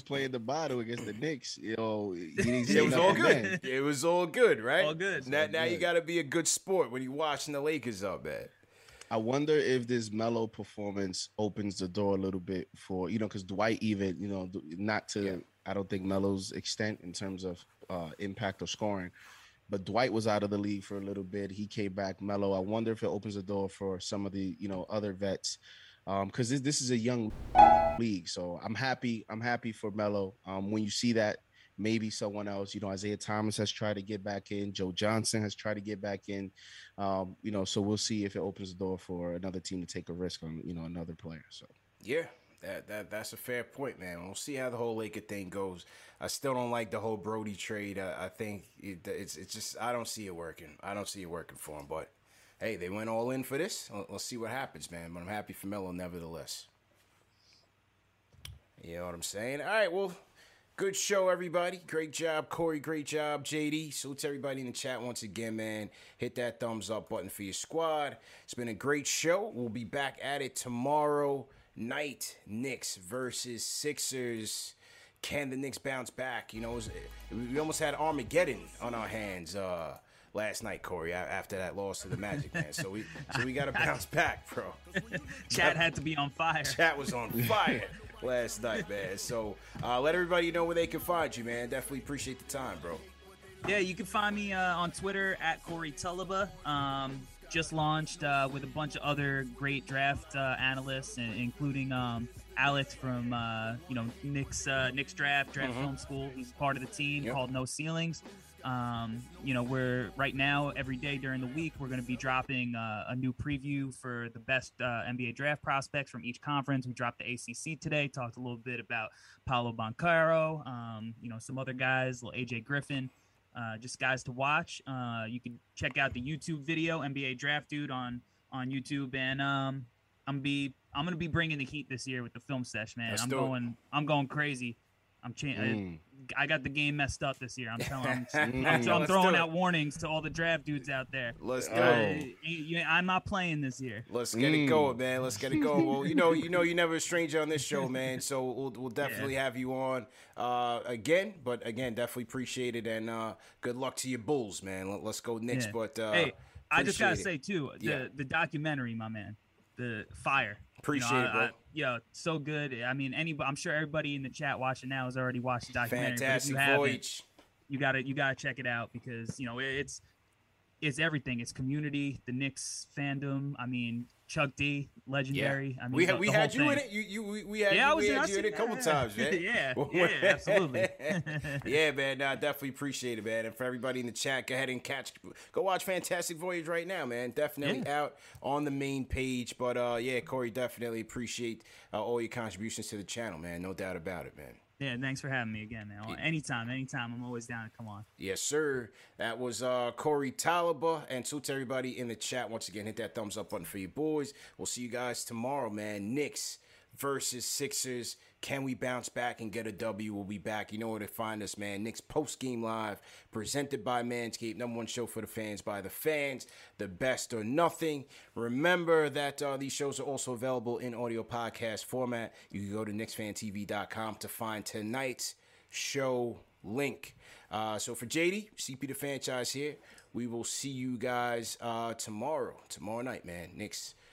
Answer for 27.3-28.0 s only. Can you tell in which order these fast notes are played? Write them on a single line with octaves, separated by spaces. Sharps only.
F#5 G#5 E5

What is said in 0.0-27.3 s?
playing the bottle against the Knicks, you know, he didn't say it was all good. then. It was all good, right? All good. Now, All now you got to be a good sport when you watching the Lakers up, man. I wonder if this Melo performance opens the door a little bit for you know because Dwight even you know not to I don't think Melo's extent in terms of uh, impact or scoring, but Dwight was out of the league for a little bit. He came back Melo. I wonder if it opens the door for some of the you know other vets because this, this is a young